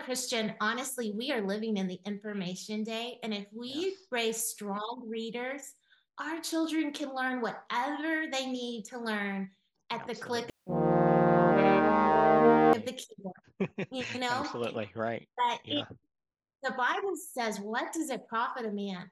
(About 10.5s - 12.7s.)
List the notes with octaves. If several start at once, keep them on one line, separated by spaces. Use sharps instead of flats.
D#2 D#3 F3
G3
G#3
A3
A#3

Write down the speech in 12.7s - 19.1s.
of the keyboard. You know? Absolutely, right. But yeah. It, the Bible says, What does it profit a man